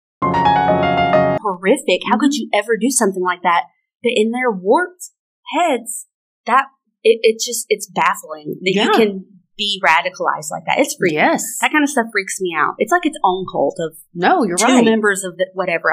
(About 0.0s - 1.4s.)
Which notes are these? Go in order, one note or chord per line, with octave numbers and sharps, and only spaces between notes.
F2 C#3 F#3 C6
A#5
G#5
F#5
F2 C#3 F#3 D#5
F5
F5
C#3 F#3 D#5